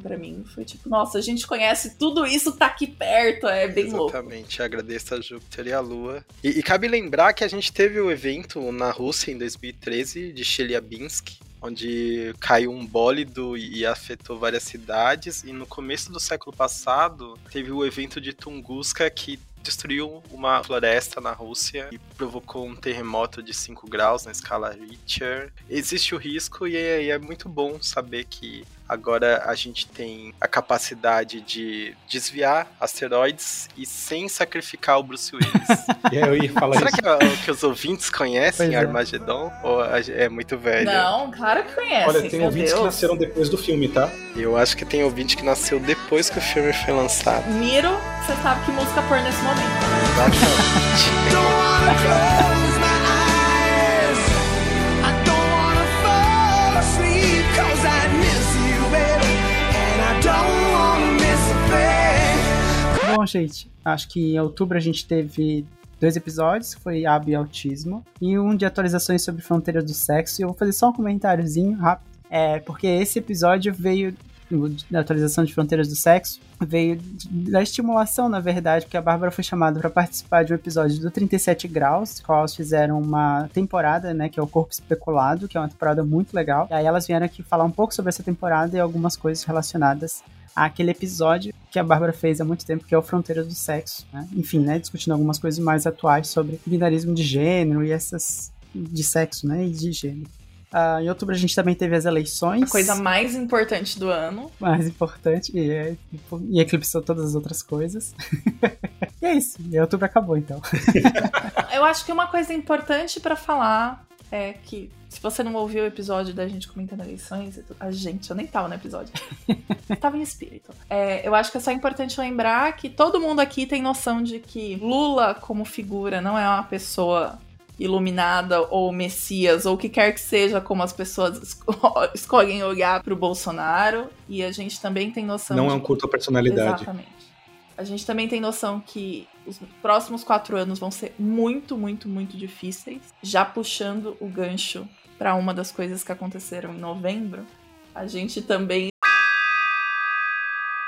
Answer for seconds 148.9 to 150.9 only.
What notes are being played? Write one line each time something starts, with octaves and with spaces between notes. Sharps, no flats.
D6 D#6 G6 G#6 B6 D#7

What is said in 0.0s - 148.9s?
pra mim. Foi tipo, nossa, a gente conhece tudo isso, tá aqui perto, é bem louco. Exatamente, agradeço a Júpiter e a Lua. E, e cabe lembrar que a gente teve o evento na Rússia em 2013 de Chelyabinsk, onde caiu um bólido e afetou várias cidades. E no começo do século passado teve o evento de Tunguska que destruiu uma floresta na Rússia e provocou um terremoto de 5 graus na escala Richter. Existe o risco e é, é muito bom saber que agora a gente tem a capacidade de desviar asteroides e sem sacrificar o Bruce Willis. E aí eu ia falar Será isso. que, é o que os ouvintes conhecem Pois é. Armagedon? Ou é muito velho? Não, claro que conhece. Olha, tem ouvintes que Deus. nasceram depois do filme, tá? Eu acho que tem ouvinte que nasceu depois que o filme foi lançado. Miro, você sabe que música pôr nesse momento. Exatamente. Bom, gente, acho que em outubro a gente teve dois episódios, foi Abo e Autismo, e um de atualizações sobre fronteiras do sexo, e eu vou fazer só um comentáriozinho rápido, é, porque esse episódio veio da atualização de fronteiras do sexo, veio da estimulação, na verdade, porque a Bárbara foi chamada para participar de um episódio do 37 Graus, qual elas fizeram uma temporada, né, que é o Corpo Especulado, que é uma temporada muito legal, e aí elas vieram aqui falar um pouco sobre essa temporada e algumas coisas relacionadas àquele episódio que a Bárbara fez há muito tempo, que é o Fronteiras do Sexo, né? Enfim, né, discutindo algumas coisas mais atuais sobre binarismo de gênero e essas de sexo, né, e de gênero. Ah, em outubro a gente também teve as eleições. A coisa mais importante do ano. mais importante e, é, e eclipsou todas as outras coisas. e é isso. E outubro acabou, então. Eu acho que uma coisa importante pra falar é que se você não ouviu o episódio da gente comentando eleições, a gente, eu nem tava no episódio. tava em espírito. É, eu acho que é só importante lembrar que todo mundo aqui tem noção de que Lula, como figura, não é uma pessoa iluminada ou messias ou o que quer que seja como as pessoas esco- escolhem olhar pro Bolsonaro e a gente também tem noção Não de é um culto à personalidade. Exatamente. A gente também tem noção que os próximos quatro anos vão ser muito, muito, muito difíceis. Já puxando o gancho para uma das coisas que aconteceram em novembro, a gente também